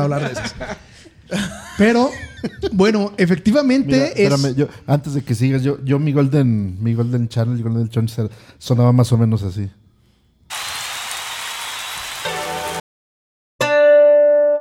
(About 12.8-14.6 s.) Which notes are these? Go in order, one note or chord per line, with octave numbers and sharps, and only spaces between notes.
D4 D5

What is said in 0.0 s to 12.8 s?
hablar de esas. Pero, bueno, efectivamente Mira, es. espérame, yo, antes de que sigas, yo, yo mi Golden, mi Golden Channel, mi Golden Channel sonaba más o menos así.